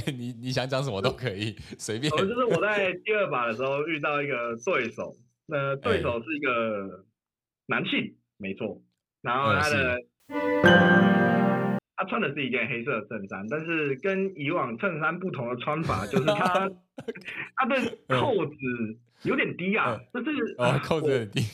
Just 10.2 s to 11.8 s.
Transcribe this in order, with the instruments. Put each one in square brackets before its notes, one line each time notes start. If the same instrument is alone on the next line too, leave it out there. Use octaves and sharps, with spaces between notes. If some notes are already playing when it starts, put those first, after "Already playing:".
[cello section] D4 B4
[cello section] G#2 [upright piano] F3 G6 F#7 [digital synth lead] G3
[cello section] C3 A#3